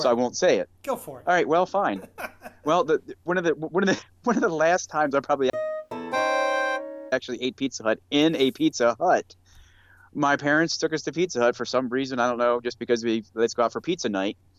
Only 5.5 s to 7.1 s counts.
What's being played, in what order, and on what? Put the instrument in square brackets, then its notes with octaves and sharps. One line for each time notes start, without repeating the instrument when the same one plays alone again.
[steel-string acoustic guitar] D#5
E2 E4 A4
[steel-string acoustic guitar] C#4 D#4 C#5 [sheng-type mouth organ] C5 G5